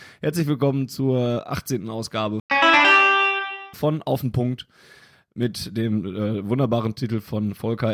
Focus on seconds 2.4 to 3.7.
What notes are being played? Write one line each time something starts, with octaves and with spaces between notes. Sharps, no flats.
C#4
E4
D4
G4